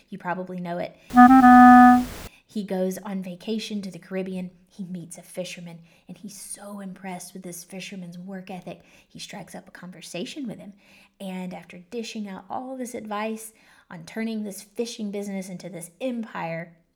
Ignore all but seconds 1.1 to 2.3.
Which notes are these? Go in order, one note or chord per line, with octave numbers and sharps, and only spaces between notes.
B3
C4
B3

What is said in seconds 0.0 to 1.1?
You probably know it.